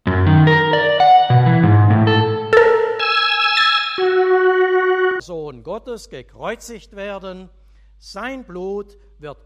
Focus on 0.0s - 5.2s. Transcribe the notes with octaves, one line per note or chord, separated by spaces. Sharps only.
F#2
D#3
A#4
D5
F#5
B2
E3
G#2
A2
A4
A4 A#4
G#5 E6
A6
F#4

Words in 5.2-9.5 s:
Sohn Gottes gekreuzigt werden, sein Blut wird